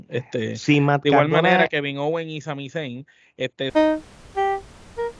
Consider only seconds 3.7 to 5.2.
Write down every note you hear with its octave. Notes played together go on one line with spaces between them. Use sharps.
D#4
G4
A#4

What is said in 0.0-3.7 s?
Este, de igual manera, Kevin Owen y Sami Zayn, este,